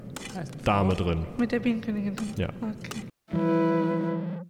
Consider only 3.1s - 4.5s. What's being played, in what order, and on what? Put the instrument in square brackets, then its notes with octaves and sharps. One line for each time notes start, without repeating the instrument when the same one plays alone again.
[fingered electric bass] E3 F3 G3 [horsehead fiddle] E4 B4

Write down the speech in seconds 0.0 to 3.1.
Dame drin. Mit der Bienenkönigin? Ja. Okay.